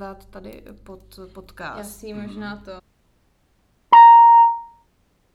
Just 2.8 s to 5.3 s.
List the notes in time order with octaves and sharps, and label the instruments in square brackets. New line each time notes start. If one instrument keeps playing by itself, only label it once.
[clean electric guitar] A#5